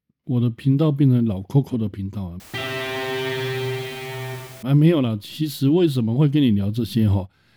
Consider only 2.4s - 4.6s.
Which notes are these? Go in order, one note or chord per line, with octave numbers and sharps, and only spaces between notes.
G4 E5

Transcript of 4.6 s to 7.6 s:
哎，没有了。其实为什么会跟你聊这些哈？